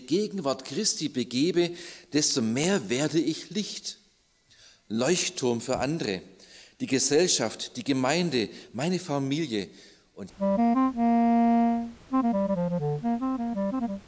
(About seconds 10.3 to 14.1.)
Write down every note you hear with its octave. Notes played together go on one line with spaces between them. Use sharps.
G3
A#3
C4
A#3
C4
A#3
G3
G3
F3
F3
D3
A#3
C4
A#3
G3
C4
A#3
G3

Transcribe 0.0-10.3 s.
Gegenwart Christi begebe, desto mehr werde ich Licht. Leuchtturm für andere, die Gesellschaft, die Gemeinde, meine Familie, und